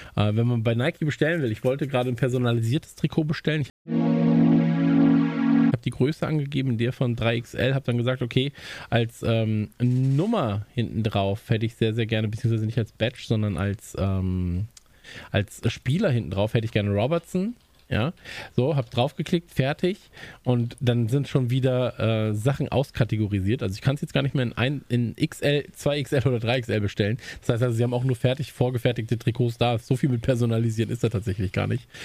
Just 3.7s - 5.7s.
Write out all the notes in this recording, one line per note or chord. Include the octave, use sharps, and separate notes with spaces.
E3 A#3 C#4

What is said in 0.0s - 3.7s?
äh, wenn man bei Nike bestellen will, ich wollte gerade ein personalisiertes Trikot bestellen, ich